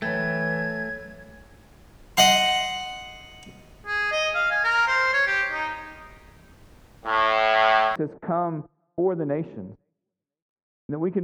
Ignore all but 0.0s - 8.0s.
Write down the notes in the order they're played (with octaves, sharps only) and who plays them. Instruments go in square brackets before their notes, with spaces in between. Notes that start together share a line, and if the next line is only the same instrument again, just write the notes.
[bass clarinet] E3 [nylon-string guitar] F#3 G5 [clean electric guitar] A3 [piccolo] G#6
[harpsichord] D#5 F#5 C6
[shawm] G#4
D#5
F5
G#5
A#4
C5
C#5
G4
D#4
[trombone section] A2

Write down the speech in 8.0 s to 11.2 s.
has come for the nations. That we can